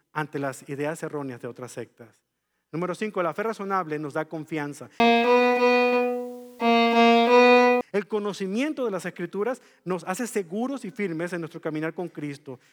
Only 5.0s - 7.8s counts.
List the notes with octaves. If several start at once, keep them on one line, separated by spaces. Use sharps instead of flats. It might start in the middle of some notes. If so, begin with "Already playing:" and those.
Already playing: A#3
B3
B3
A#3
A#3
B3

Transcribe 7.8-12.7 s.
El conocimiento de las escrituras nos hace seguros y firmes en nuestro caminar con Cristo.